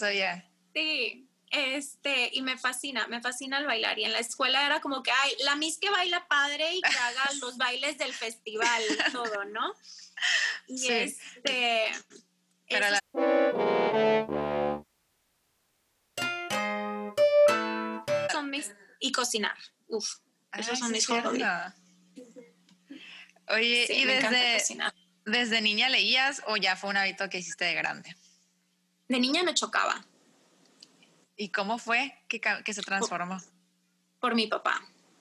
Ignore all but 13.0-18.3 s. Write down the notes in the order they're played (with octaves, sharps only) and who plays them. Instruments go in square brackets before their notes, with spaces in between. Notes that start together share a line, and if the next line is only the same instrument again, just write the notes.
[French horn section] C4 C#4 E4 B4 C#5 D5
C#3 F3 G3 G#3 A#3 B3
E2 A2 D3 A3
D2
[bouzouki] F4 F5
G#3 C5 D#5
D5
A3 E4 A4 B4
A2 D3 D4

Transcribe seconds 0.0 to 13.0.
sabía. Sí. Este, y me fascina, me fascina el bailar. Y en la escuela era como que, ay, la Miss que baila padre y que haga los bailes del festival y todo, ¿no? Y este, esos